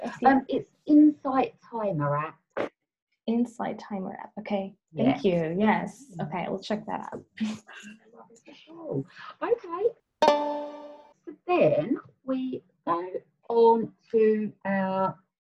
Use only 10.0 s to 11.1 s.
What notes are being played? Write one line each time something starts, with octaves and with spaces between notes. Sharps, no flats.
D#4
D4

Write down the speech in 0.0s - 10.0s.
Of the um, it's Insight Timer app. Insight Timer app. Okay. Thank yes. you. Yes. Okay, we'll check that out. okay.